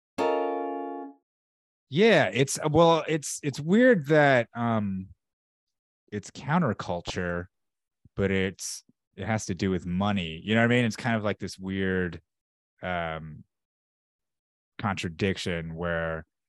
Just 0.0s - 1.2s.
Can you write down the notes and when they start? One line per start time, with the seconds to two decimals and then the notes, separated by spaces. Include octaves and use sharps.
0.18 C#4 F4 A4 A#4 D#5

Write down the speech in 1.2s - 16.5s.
Yeah, it's well, it's it's weird that um it's counterculture, but it's it has to do with money. You know what I mean? It's kind of like this weird um contradiction where